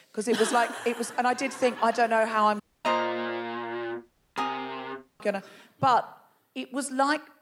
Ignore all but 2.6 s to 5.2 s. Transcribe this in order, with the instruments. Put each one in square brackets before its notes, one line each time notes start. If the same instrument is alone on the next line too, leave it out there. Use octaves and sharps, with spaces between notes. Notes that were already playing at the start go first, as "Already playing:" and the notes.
[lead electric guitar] A#2 [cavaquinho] C5 D#5 A#5 D#6
[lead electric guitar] C3 [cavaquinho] A#4 G#5 D#6